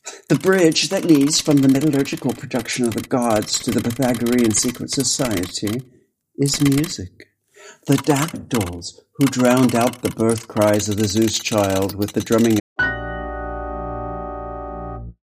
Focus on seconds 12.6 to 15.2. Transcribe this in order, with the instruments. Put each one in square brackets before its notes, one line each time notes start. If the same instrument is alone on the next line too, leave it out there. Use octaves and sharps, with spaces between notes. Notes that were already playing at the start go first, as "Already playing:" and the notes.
[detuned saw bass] A#1 [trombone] D4 [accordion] F#4 G4 D#5 [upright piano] F#6 A#6